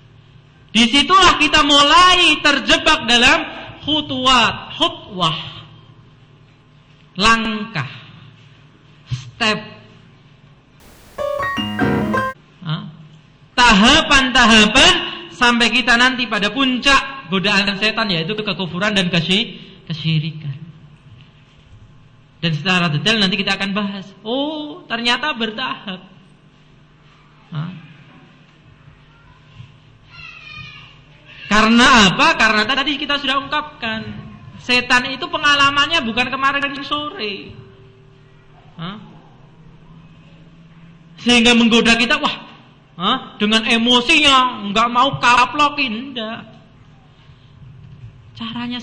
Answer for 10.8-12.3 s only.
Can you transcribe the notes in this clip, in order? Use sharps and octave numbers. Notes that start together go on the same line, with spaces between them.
C#5 D5
C#6 A#6
G#2 F7
E2 G#2 C#3 A#3 F#4 G6
A2 G#3
C5 G6